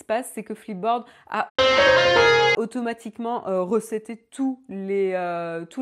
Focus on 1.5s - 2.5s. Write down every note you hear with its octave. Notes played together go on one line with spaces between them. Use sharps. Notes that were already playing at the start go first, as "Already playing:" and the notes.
C4 C5
D#4 C#5
C5
F4
C5
G#4 A#4